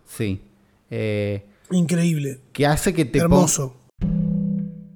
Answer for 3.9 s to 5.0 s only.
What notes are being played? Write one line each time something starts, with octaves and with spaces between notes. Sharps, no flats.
E3 G3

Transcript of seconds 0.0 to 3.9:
Sí. Eh, Increíble. que hace que te, pon- Hermoso.